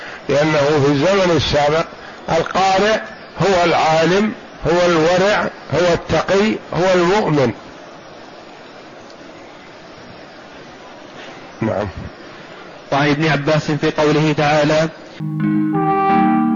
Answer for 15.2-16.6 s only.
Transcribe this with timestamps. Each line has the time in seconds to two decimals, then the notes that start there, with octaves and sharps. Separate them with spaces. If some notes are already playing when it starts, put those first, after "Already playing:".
Already playing: D#3 G#3 D#4
15.40 G#3 D#4
15.74 E3 G4
16.09 G3 A#3 D#4